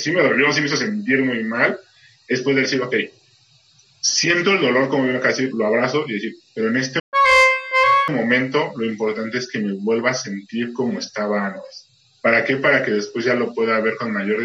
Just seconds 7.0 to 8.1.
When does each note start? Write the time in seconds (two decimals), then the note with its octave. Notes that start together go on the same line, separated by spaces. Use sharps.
7.14 C#5
7.25 C5
7.73 C5
7.84 C#5